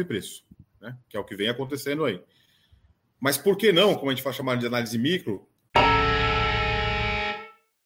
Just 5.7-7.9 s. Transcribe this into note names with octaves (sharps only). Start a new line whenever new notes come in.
D1 A#1 G#3 C#4 F#4 A4 A#5